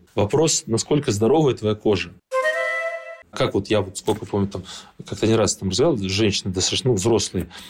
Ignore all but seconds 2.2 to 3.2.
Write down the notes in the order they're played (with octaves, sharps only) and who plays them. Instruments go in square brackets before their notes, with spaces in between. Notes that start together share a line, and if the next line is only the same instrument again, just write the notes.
[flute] C5
D#5
E5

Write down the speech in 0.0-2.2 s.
Вопрос, насколько здоровая твоя кожа.